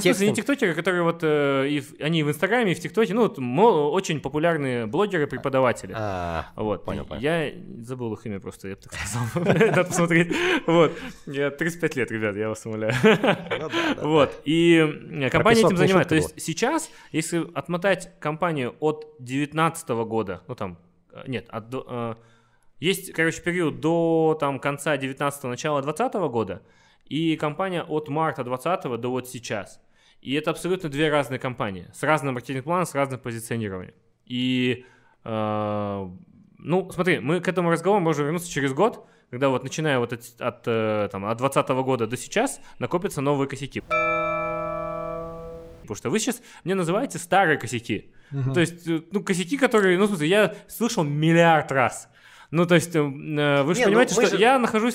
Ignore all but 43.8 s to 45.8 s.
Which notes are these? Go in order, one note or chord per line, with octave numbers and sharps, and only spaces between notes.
E3 D#5 E6 D7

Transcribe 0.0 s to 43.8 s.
смысле, текстом- не тиктокеры, которые вот, э, и они в Инстаграме, и в ТикТоке, ну, вот, мо- очень популярные блогеры, преподаватели. А, Вот. Понял, понял. Я забыл их имя просто, я бы так сказал. Надо посмотреть. Вот. Я 35 лет, ребят, я вас умоляю. ну. Вот. И э, компания этим занимается. То есть сейчас, если отмотать компанию от 2019 года, ну там, э, нет, от, э, есть, короче, период до там конца 19 начала 20 года, и компания от марта 20 до вот сейчас. И это абсолютно две разные компании, с разным маркетинг-планом, с разным позиционированием. И, э, ну, смотри, мы к этому разговору можем вернуться через год, когда вот начиная вот от, от, э, там, от 20 года до сейчас накопятся новые косяки.